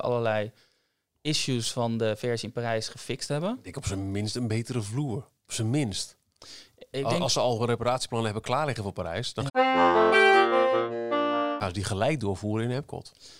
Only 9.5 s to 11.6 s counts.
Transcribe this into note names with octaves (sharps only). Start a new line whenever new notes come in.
C4
F2
A3
G4
A#2
C4
A#2
A#2
D4
A#3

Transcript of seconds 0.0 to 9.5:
allerlei issues van de versie in Parijs gefixt hebben? Ik op zijn minst een betere vloer. Op zijn minst. Ik denk, Als ze al reparatieplannen hebben klaar liggen voor Parijs, dan Ja.